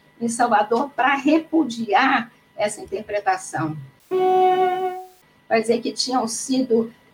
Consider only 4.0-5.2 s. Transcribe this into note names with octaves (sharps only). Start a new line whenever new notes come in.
F#4 F#5